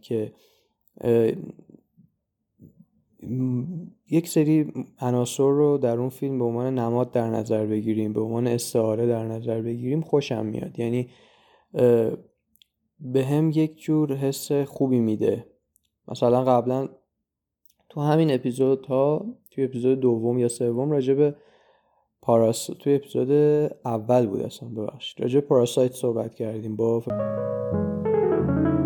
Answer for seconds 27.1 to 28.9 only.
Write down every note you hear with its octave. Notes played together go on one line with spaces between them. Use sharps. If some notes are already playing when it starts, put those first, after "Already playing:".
Already playing: A2 G#3 D#5
C#5
B4
F#2 E3 G#3
A4
G#4
F#4
E4
E2 C#3 F#3 A3
C#4
D#4
E4